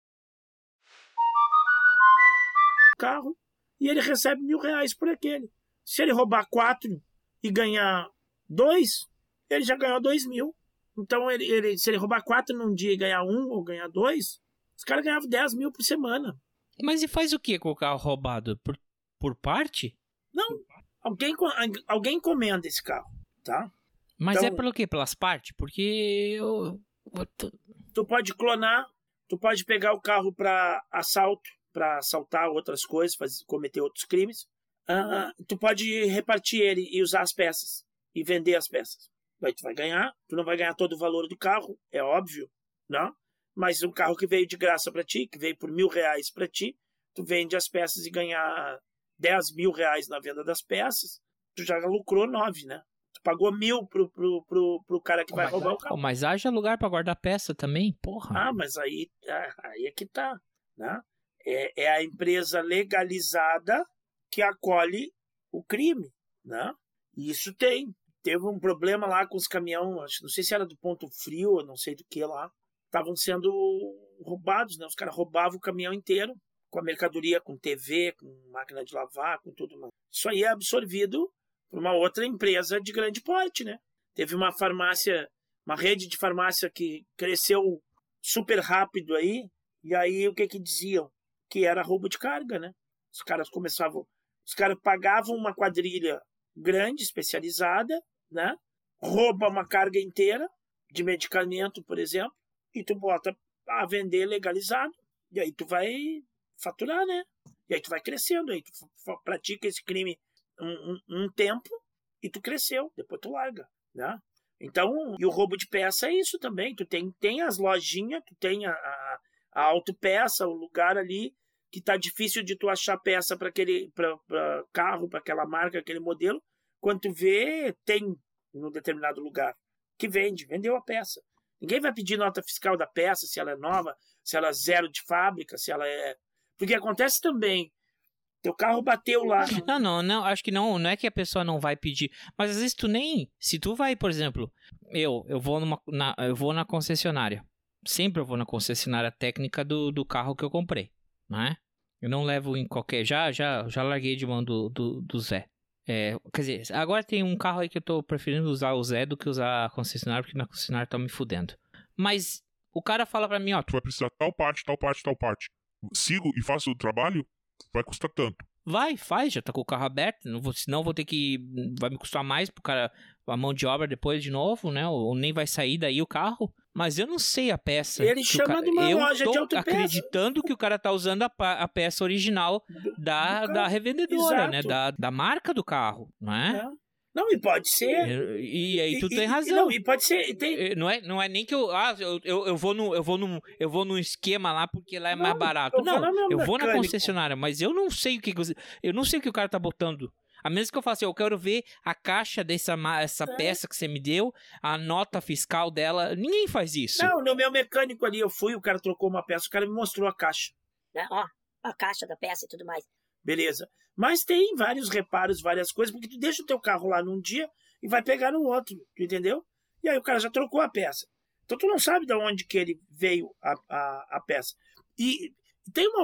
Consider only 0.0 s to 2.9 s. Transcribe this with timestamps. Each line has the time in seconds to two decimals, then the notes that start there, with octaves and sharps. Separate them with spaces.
1.18 A#5
1.35 D6
1.52 D#6
1.67 F#6
1.84 F#6
2.00 C6
2.18 B6
2.33 B6
2.55 D6
2.77 A6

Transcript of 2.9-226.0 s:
carro e ele recebe mil reais por aquele. Se ele roubar quatro e ganhar dois, ele já ganhou dois mil. Então, ele, ele- se ele roubar quatro num dia e ganhar um ou ganhar dois, os caras ganhavam 10 mil por semana. Mas e faz o que com o carro roubado? Por, por parte? Não, alguém, alguém encomenda esse carro, tá? Mas Então- é pelo quê? Pelas partes? Porque eu. Tu pode clonar, tu pode pegar o carro para assalto, para assaltar outras coisas, fazer, cometer outros crimes. Ah, tu pode repartir ele e usar as peças e vender as peças. Aí tu vai ganhar, tu não vai ganhar todo o valor do carro, é óbvio, não? Mas um carro que veio de graça para ti, que veio por mil reais para ti, tu vende as peças e ganhar 10 mil reais na venda das peças, tu já lucrou nove, né? Tu pagou mil pro, pro, pro, pro cara que vai roubar o carro. Pô, mas haja lugar pra guardar peça também, porra. Ah, mas aí, ah, aí é que tá, né? É, é a empresa legalizada que acolhe o crime, né? E isso tem. Teve um problema lá com os caminhões, não sei se era do ponto frio, ou não sei do que lá. Estavam sendo roubados, né? Os caras roubavam o caminhão inteiro, com a mercadoria, com TV, com máquina de lavar, com tudo mais. Isso aí é absorvido por uma outra empresa de grande porte, né? Teve uma farmácia, uma rede de farmácia que cresceu super rápido aí, e aí o que que diziam? Que era roubo de carga, né? Os caras começavam, os caras pagavam uma quadrilha grande, especializada, né? Rouba uma carga inteira de medicamento, por exemplo, e tu bota a vender legalizado, e aí tu vai faturar, né? E aí tu vai crescendo, aí tu pratica esse crime um, um- um tempo e tu cresceu, depois tu larga, né? Então, e o roubo de peça é isso também. Tu tem, tem as lojinhas, tu tem a, a, a autopeça, o lugar ali que tá difícil de tu achar peça para aquele pra, pra carro, para aquela marca, aquele modelo. Quando tu vê, tem num determinado lugar que vende, vendeu a peça. Ninguém vai pedir nota fiscal da peça, se ela é nova, se ela é zero de fábrica, se ela é. Porque acontece também. Teu carro bateu lá. Não, não, não, acho que não, não é que a pessoa não vai pedir, mas às vezes tu nem, se tu vai, por exemplo, eu, eu vou numa, na, eu vou na concessionária, sempre eu vou na concessionária técnica do, do carro que eu comprei, né? Eu não levo em qualquer, já, já, já larguei de mão do, do, do Zé. É, quer dizer, agora tem um carro aí que eu tô preferindo usar o Zé do que usar a concessionária, porque na concessionária tá me fudendo. Mas o cara fala pra mim, ó, Tu vai precisar tal parte, tal parte, tal parte. Sigo e faço o trabalho, vai custar tanto. Vai, faz, já tá com o carro aberto, não vou, senão vou ter que. Vai me custar mais pro cara a mão de obra depois de novo, né? Ou, ou nem vai sair daí o carro. Mas eu não sei a peça. Ele chama cara- de uma eu loja tô de autopeça. acreditando que o cara tá usando a, a peça original da, da revendedora, Exato. né? Da, da marca do carro, não é? É. Não, e pode ser. E, e aí tu E- tem e- razão. Não, e pode ser. e Tem, Não é, não é nem que eu. Ah, eu, eu, eu vou no, eu vou num, eu vou num esquema lá porque lá é mais Não, barato. eu vou Não, eu vou na concessionária, mas eu não sei o que, eu não sei o que o cara tá botando. A menos que eu faça assim, eu quero ver a caixa dessa essa É. peça que você me deu, a nota fiscal dela. Ninguém faz isso. Não, no meu mecânico ali eu fui, o cara trocou uma peça, o cara me mostrou a caixa. Né? Ó, a caixa da peça e tudo mais. Beleza. Mas tem vários reparos, várias coisas, porque tu deixa o teu carro lá num dia e vai pegar no outro, entendeu? E aí o cara já trocou a peça. Então tu não sabe de onde que ele veio a, a, a peça. E tem uma